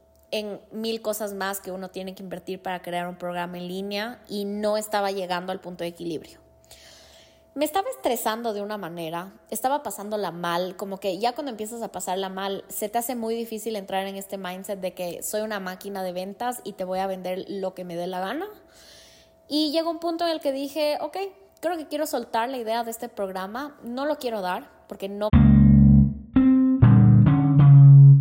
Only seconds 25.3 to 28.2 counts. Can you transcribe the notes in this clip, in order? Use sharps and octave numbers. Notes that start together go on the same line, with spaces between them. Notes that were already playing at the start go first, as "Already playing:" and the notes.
C#2 A#3
C4
G2 A#2 D3 G3
D3 C#4
C#3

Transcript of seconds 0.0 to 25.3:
en mil cosas más que uno tiene que invertir para crear un programa en línea y no estaba llegando al punto de equilibrio. Me estaba estresando de una manera, estaba pasándola mal, como que ya cuando empiezas a pasarla mal, se te hace muy difícil entrar en este mindset de que soy una máquina de ventas y te voy a vender lo que me dé la gana. Y llegó un punto en el que dije, ok, creo que quiero soltar la idea de este programa, no lo quiero dar porque no